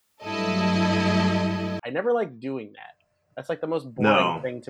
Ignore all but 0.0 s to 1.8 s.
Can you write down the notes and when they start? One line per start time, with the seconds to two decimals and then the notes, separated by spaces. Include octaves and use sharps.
0.24 G2 F#3 A3 E4 A4 D#5